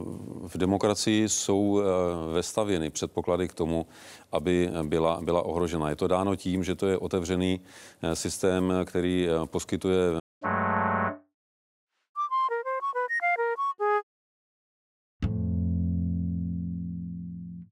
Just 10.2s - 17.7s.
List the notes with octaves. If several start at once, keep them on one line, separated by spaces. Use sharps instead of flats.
G2 F#3 G#3 A3
D6
C6
A#4
C5
C#6
B4
A#6
F5
A#4
C#6
G#4
F2 A2